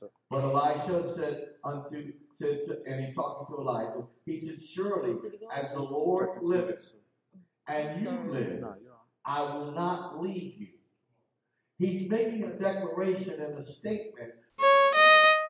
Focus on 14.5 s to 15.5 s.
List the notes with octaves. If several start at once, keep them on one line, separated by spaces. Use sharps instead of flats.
C#5
D#5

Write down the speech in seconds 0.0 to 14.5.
But Elisha said unto, said to, and he's talking to Elijah, he said, Surely Did it go? as the Lord Second liveth and you live, No, you're on. I will not leave you. He's making a declaration and a statement